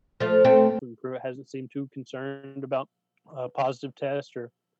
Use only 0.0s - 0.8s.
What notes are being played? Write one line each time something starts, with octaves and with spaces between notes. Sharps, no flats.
F3 A3
A3 C4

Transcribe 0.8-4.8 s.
And Pruitt hasn't seemed too concerned about a positive test or